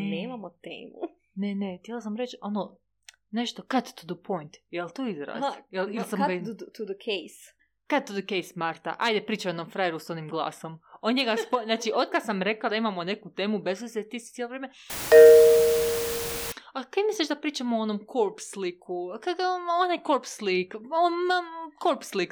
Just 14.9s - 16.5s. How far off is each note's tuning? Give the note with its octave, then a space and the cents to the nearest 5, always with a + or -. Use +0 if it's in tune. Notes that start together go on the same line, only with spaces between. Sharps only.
A#4 +0 D#5 +15